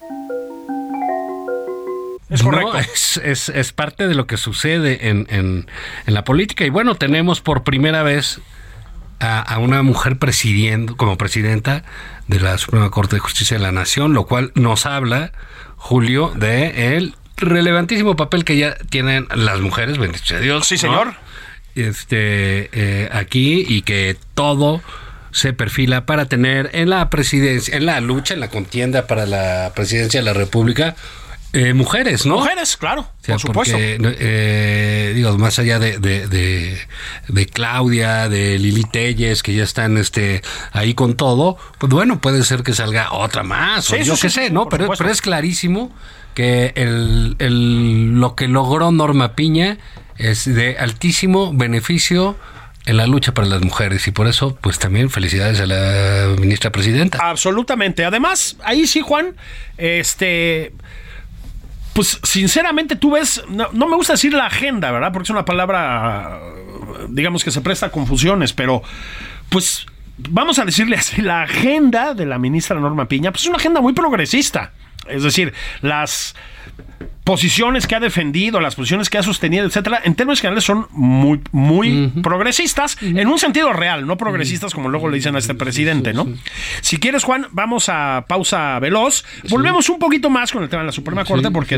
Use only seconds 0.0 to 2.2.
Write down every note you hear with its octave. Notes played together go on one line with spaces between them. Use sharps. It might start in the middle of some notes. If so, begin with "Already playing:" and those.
Already playing: E4 E5
C#4
B4
E4
C#4
C#4 G#5
F#5
F#4 E5
F#4
B4
F#4
F#4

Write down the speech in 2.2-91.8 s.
es ¿no? correcto. Es, es- es parte de lo que sucede en, en- en la política. Y bueno, tenemos por primera vez a, a una mujer presidiendo, como presidenta de la Suprema Corte de Justicia de la Nación, lo cual nos habla, Julio, de el relevantísimo papel que ya tienen las mujeres, bendito sea Dios. Sí, ¿no? señor. Este, eh, aquí y que todo se perfila para tener en la presidencia, en la lucha, en la contienda para la presidencia de la República, eh, mujeres, ¿no? Mujeres, claro, O sea, por supuesto. porque, eh, digo, más allá de, de, de- de Claudia, de Lili Telles, que ya están este, ahí con todo, pues bueno, puede ser que salga otra más, o yo sí, qué sí, sé, ¿no? Pero, pero es clarísimo que el, el- lo que logró Norma Piña es de altísimo beneficio en la lucha para las mujeres y por eso, pues también felicidades a la ministra presidenta. Absolutamente. Además, ahí sí, Juan, este. Pues sinceramente tú ves, no, no me gusta decir la agenda, ¿verdad? Porque es una palabra, digamos que se presta a confusiones, pero pues vamos a decirle así, la agenda de la ministra Norma Piña, pues es una agenda muy progresista. Es decir, las posiciones que ha defendido, las posiciones que ha sostenido, etcétera, en términos generales son muy, muy progresistas, en un sentido real, no progresistas como luego le dicen a este presidente, ¿no? Si quieres, Juan, vamos a pausa veloz. Volvemos un poquito más con el tema de la Suprema Corte, porque